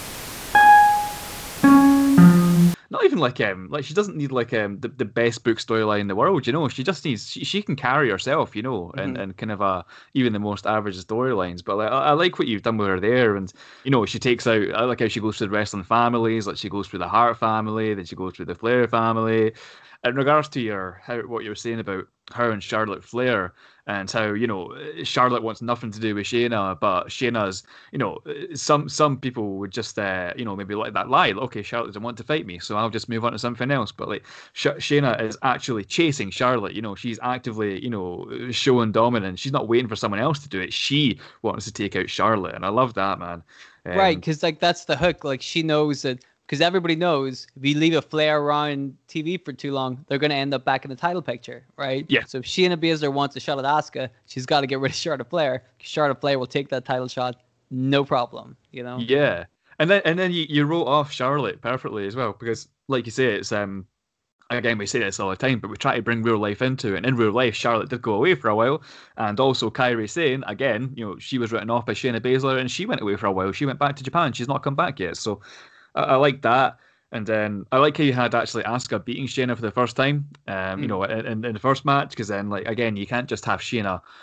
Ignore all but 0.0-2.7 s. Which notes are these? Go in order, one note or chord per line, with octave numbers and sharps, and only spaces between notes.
G#5
C#4
F3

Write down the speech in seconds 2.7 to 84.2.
not even like um, like she doesn't need like um the, the best book storyline in the world. You know, she just needs she, she can carry herself, you know, and Mhm. and kind of a even the most average storylines. But like, I, I like what you've done with her there, and you know, she takes out. I like how she goes through the wrestling families, like she goes through the Hart family, then she goes through the Flair family. In regards to your how what you were saying about her and Charlotte Flair and how you know Charlotte wants nothing to do with Shayna, but Shayna's you know some some people would just uh, you know maybe let that lie. Okay, Charlotte doesn't want to fight me, so I'll just move on to something else. But like Sh- Shayna is actually chasing Charlotte. You know she's actively you know showing dominance. She's not waiting for someone else to do it. She wants to take out Charlotte, and I love that man. Um, right, because like that's the hook. Like she knows that because everybody knows if you leave a Flair around TV for too long, they're going to end up back in the title picture, right? Yeah. So if Shayna Baszler wants a shot at Asuka, she's got to get rid of Charlotte Flair. Charlotte Flair will take that title shot, no problem. You know. Yeah, and then and then you, you wrote off Charlotte perfectly as well because, like you say, it's um again we say this all the time, but we try to bring real life into it. And in real life, Charlotte did go away for a while, and also Kairi Sane again, you know, she was written off by Shayna Baszler, and she went away for a while. She went back to Japan. She's not come back yet, so I, I like that. And then I like how you had actually Asuka beating Shayna for the first time, um, you Mm. know, in, in the first match, because then like again you can't just have Shayna